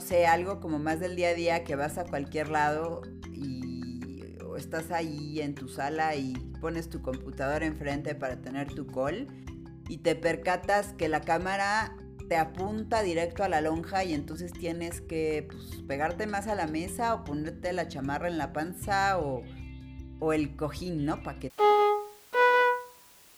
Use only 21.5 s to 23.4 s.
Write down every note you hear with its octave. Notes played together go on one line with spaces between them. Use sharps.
G#4
B4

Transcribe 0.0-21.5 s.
sé, algo como más del día a día, que vas a cualquier lado estás ahí en tu sala y pones tu computadora enfrente para tener tu call y te percatas que la cámara te apunta directo a la lonja y entonces tienes que pues, pegarte más a la mesa o ponerte la chamarra en la panza o, o el cojín, ¿no? Para que